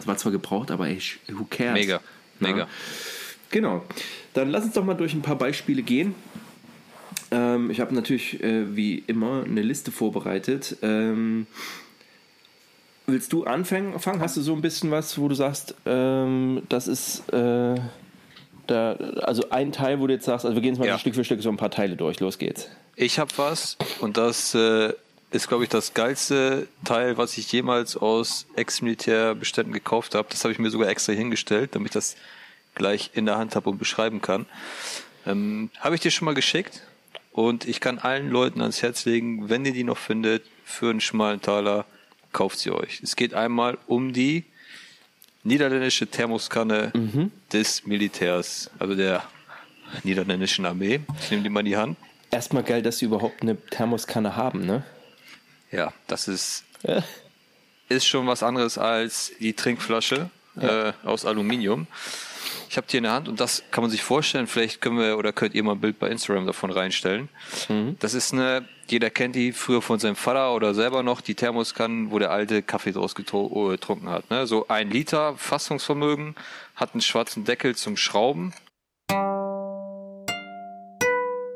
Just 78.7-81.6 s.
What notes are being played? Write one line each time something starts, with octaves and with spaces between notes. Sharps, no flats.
G3
F5
B4